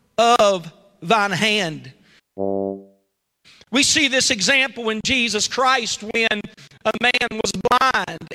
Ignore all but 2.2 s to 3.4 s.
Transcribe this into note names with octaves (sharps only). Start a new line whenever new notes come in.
G2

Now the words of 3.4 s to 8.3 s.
We see this example in Jesus Christ when a man was blind.